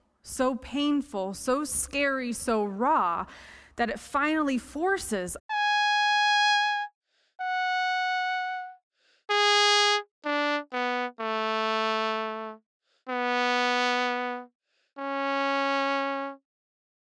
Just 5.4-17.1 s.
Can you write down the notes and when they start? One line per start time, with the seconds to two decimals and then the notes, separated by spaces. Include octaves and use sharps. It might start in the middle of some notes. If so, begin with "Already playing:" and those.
5.51 G#5
7.41 F#5
9.30 G#4
10.25 D4
10.73 B3
11.21 A3
13.09 B3
14.99 C#4